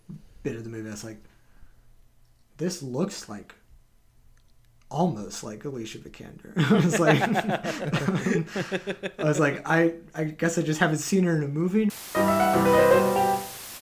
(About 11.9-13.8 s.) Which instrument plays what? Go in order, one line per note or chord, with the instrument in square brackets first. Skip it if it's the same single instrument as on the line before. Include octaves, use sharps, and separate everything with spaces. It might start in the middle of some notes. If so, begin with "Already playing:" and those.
[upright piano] G2 E3 G3 D#5
E5
F#5
E2 C3 E3 G3
B4
D#5
C5
B2 C5
G3
G4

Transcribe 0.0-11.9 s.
bit of the movie, I was like, "This looks like almost like Alicia Vikander." I was like, I was like, I I guess I just haven't seen her in a movie in